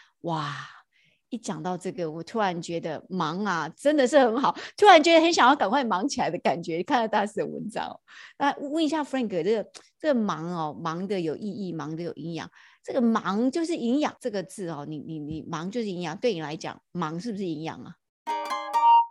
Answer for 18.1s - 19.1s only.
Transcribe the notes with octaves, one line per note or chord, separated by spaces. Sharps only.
D#4 G#4 D5
D6
G#5 C6
A#5 D6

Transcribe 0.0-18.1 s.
哇！一讲到这个，我突然觉得忙啊，真的是很好。突然觉得很想要赶快忙起来的感觉。看了大师的文章，那问一下 Frank，这个 这个忙哦，忙的有意义，忙的有营养。这个忙就是营养这个字哦，你你你忙就是营养，对你来讲，忙是不是营养啊？